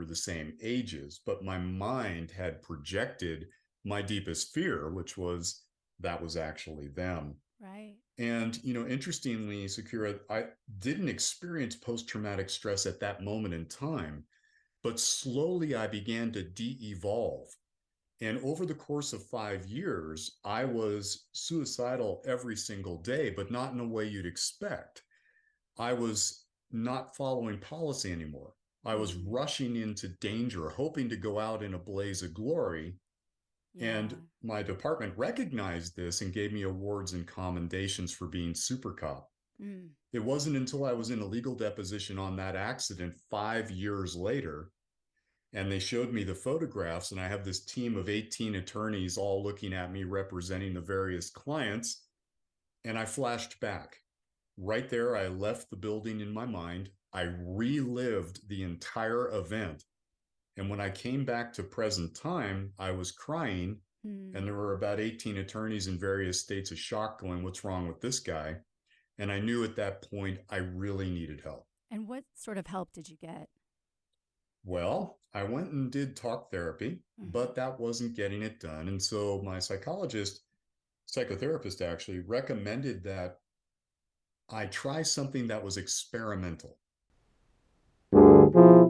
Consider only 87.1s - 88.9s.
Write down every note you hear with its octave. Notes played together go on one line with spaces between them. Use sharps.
D2 G2 D3 G#4
B2 F3 E4 G#4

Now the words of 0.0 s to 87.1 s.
were the same ages but my mind had projected my deepest fear which was that was actually them. Right. And you know interestingly sakura i didn't experience post-traumatic stress at that moment in time but slowly I began to de evolve. And over the course of five years, I was suicidal every single day, but not in a way you'd expect. I was not following policy anymore. I was mm. rushing into danger, hoping to go out in a blaze of glory. Yeah. And my department recognized this and gave me awards and commendations for being super cop. Mm. It wasn't until I was in a legal deposition on that accident five years later, and they showed me the photographs, and I have this team of 18 attorneys all looking at me representing the various clients. And I flashed back. Right there, I left the building in my mind. I relived the entire event. And when I came back to present time, I was crying. Mm. And there were about 18 attorneys in various states of shock going, What's wrong with this guy? And I knew at that point I really needed help. And what sort of help did you get? Well, I went and did talk therapy, mm-hmm. but that wasn't getting it done. And so my psychologist, psychotherapist actually recommended that I try something that was experimental.